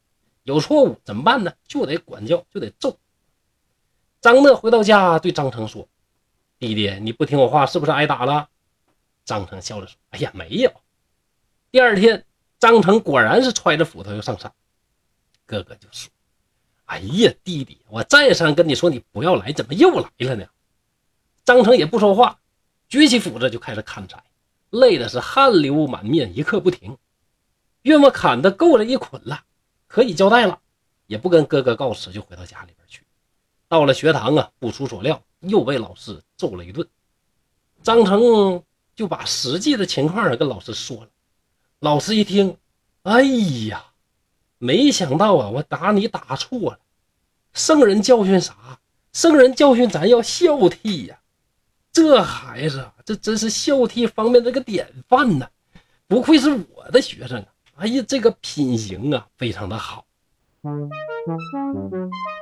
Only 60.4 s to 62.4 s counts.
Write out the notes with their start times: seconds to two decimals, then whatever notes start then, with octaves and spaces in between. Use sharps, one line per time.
60.64 D3
60.91 D#5
61.08 A#4
61.26 E3
61.38 E6
61.52 C#4
61.73 G2
61.91 F#3
62.12 C6
62.25 D#5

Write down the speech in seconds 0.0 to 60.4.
有错误怎么办呢？就得管教，就得揍。张乐回到家，对张成说：“弟弟，你不听我话，是不是挨打了？”张成笑着说：“哎呀，没有。”第二天，张成果然是揣着斧头又上山。哥哥就说：“哎呀，弟弟，我再三跟你说，你不要来，怎么又来了呢？”张成也不说话，举起斧子就开始砍柴，累的是汗流满面，一刻不停。岳母砍的够了一捆了。可以交代了，也不跟哥哥告辞，就回到家里边去。到了学堂啊，不出所料，又被老师揍了一顿。张成就把实际的情况跟老师说了。老师一听，哎呀，没想到啊，我打你打错了。圣人教训啥？圣人教训咱要孝悌呀。这孩子，这真是孝悌方面这个典范呐，不愧是我的学生啊。哎呀，这个品行啊，非常的好。